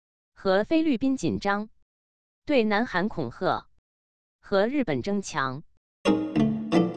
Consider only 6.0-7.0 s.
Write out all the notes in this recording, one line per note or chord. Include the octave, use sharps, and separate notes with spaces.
C4 D#4 G#4 A#4 C5 C#5
D2 A3
E3 F3 B3 D4 A4